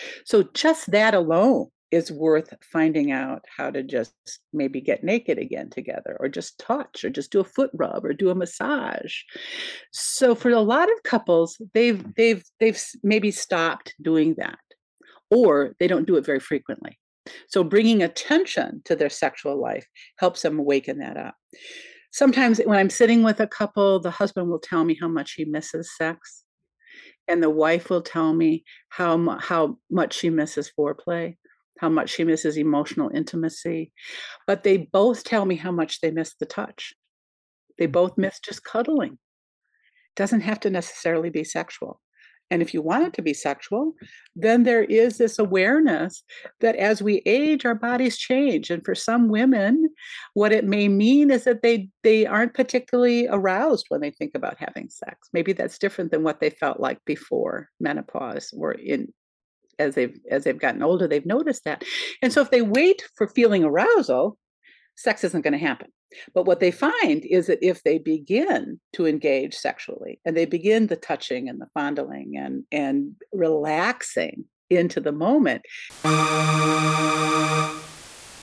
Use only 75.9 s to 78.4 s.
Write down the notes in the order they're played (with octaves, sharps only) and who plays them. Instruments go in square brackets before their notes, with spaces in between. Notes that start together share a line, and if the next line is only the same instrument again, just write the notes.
[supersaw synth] D#3 D6 D#6